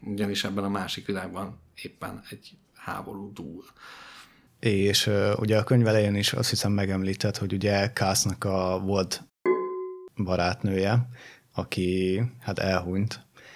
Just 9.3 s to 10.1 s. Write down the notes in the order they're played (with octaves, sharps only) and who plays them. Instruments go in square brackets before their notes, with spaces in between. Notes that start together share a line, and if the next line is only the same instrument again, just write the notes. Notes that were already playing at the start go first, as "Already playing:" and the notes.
[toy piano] F#4